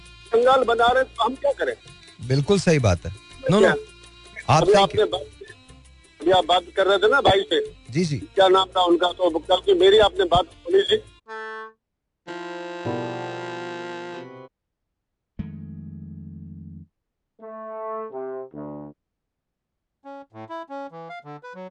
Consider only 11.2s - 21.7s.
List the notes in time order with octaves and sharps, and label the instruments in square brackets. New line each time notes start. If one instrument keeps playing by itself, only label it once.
[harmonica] A3
[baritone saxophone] F3 [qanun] E4 C5
[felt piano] B2 E4 A#4 [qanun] G3 A4
[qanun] C3 F#4 B4
[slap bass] F2 D#3 G#3 A3
[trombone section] A3
C3
D2
[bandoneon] C#4
A2
E4
C#4
E3
F5
D3
B4
F#3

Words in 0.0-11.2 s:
कंगाल बना रहे तो हम क्या करें? बिल्कुल सही बात है। नो नो आप आपने बात अभी आप बात कर रहे थे ना भाई से। जी जी। क्या नाम था उनका? तो कल की मेरी आपने बात सुनी थी।